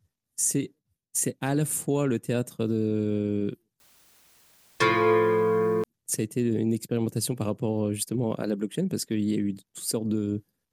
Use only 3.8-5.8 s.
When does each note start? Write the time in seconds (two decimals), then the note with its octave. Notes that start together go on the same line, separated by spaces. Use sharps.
4.80 A2 F3